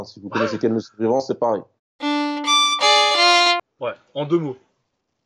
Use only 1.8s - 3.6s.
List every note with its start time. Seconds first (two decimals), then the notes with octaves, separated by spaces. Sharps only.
2.01 D4
2.46 D6
2.81 G#4 D5
3.16 F4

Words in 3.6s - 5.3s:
Ouais, en deux mots.